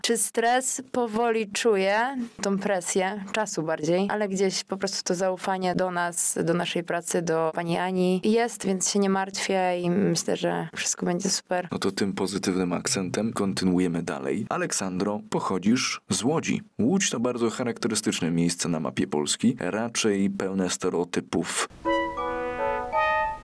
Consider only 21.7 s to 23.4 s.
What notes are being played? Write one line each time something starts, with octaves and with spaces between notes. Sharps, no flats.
E4 A#4 C#5 B5
B3 B4 G#5 D6
A4 C#5
D#5 G#5 A5